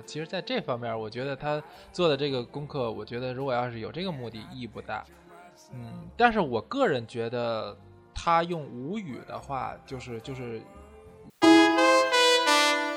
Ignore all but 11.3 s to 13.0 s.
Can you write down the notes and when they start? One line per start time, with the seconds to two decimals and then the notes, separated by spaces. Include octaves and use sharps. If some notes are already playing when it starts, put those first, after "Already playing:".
11.42 E4 G#4
11.77 C5
12.12 B4
12.47 D4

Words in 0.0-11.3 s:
其实，在这方面，我觉得他做的这个功课，我觉得如果要是有这个目的，意义不大。嗯，但是我个人觉得他用吴语的话，就是就是，